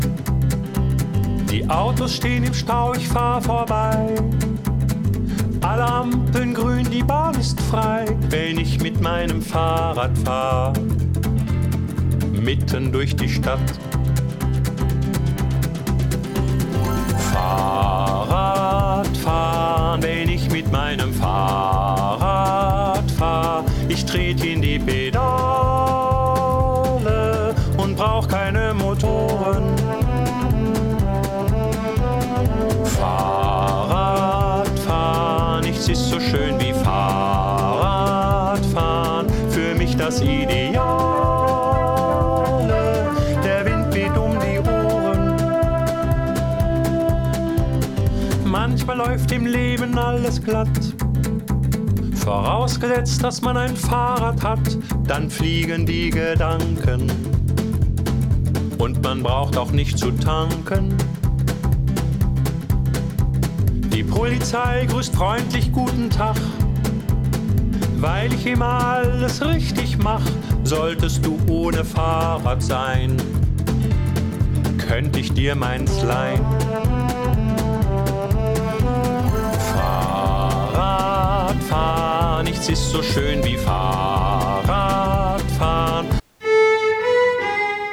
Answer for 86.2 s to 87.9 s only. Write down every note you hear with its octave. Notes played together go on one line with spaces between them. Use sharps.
A4
B4
G#4